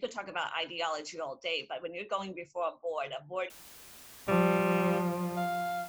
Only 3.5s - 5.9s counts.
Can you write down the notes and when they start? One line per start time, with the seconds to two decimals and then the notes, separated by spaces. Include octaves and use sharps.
4.28 F3 G3
5.37 F5